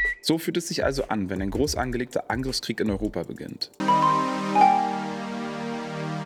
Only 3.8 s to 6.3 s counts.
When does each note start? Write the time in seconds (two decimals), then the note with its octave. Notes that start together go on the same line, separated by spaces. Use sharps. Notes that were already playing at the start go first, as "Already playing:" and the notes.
Already playing: D#3 G3 C4 D#4
3.88 B5
4.02 C6
4.55 G#5
4.61 D#3 G3 A#3 G5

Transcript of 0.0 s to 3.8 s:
So fühlt es sich also an, wenn ein groß angelegter Angriffskrieg in Europa beginnt.